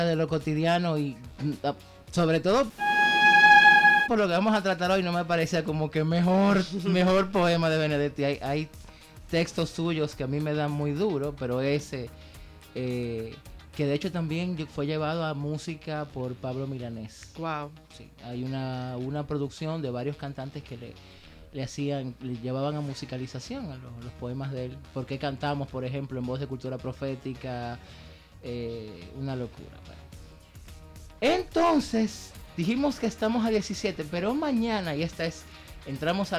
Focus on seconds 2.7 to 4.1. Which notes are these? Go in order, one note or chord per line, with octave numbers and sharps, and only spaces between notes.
G#5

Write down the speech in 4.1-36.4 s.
por lo que vamos a tratar hoy no me parece como que mejor, mejor poema de Benedetti. Hay, hay textos suyos que a mí me dan muy duro, pero ese... eh, que de hecho también fue llevado a música por Pablo Milanés. Wow. Sí, hay una, una producción de varios cantantes que le, le hacían, le llevaban a musicalización a los, los poemas de él. Porque cantamos, por ejemplo, en voz de cultura profética, eh, una locura. bueno. Entonces, dijimos que estamos a 17, pero mañana, y esta es, entramos a